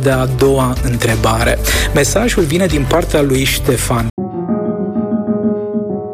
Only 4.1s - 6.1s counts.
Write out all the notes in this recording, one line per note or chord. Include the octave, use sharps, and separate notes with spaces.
F#3
F3
G#3
G#3
F#3
G#3
G#3
G#3
G#3
G#3
F#3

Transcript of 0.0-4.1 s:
de-a doua întrebare. Mesajul vine din partea lui Ștefan.